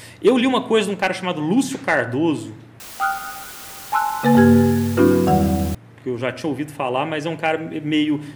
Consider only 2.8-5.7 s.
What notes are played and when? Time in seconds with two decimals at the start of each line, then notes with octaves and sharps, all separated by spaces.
3.00 G5 D#6 F6 F#6
3.92 G#5 A5 C6 E6 F#6
4.23 C#3 A#3 B4 G#5 A6
4.35 G2 A#3 G4 G#6
4.97 F#3 C4 D4 E4 F#4 B4
5.27 E2 D#3 G3 F#5